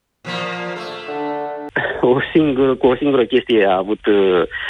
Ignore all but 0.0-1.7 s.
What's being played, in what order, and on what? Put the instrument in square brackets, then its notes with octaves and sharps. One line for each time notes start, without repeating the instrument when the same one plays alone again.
[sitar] A#2 F3 A#3
A3 A4
[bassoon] D3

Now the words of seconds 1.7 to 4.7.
o singură, cu o singură chestie a avut uh,